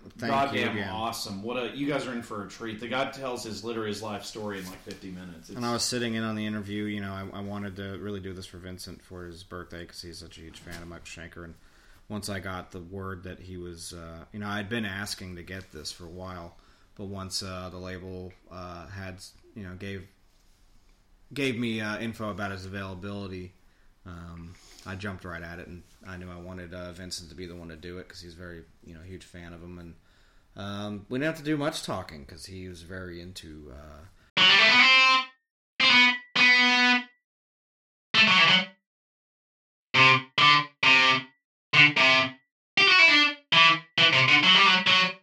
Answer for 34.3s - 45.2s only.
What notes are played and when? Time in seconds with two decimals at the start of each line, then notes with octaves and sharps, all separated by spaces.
34.38 F#3
34.49 G3
34.59 A3
34.68 B3
34.79 C4
35.81 C4
35.90 B3
36.36 B3
38.15 A3
38.27 F#3
38.38 E3
38.48 F#3
39.95 C3
40.39 D3
40.84 C3
41.74 D3
41.97 C3
42.78 G4
42.88 F#4
42.99 E4
43.08 D4
43.53 E3
43.98 E3
44.13 C3
44.29 D3
44.44 F#3
44.55 G3
44.66 F#3
44.87 F#3